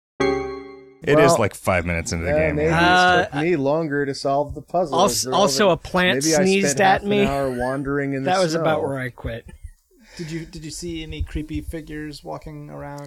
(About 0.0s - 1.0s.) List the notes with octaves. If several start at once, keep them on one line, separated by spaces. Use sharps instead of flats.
C#2 C#4 G4 G#4 C#6 C7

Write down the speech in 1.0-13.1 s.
It is like five minutes into the Yeah, game. maybe Uh, it took me longer to solve the puzzle. Also- also a plant maybe I sneezed spent at half me. An hour wandering in the That was snow. about where I quit. did you did you see any creepy figures walking around?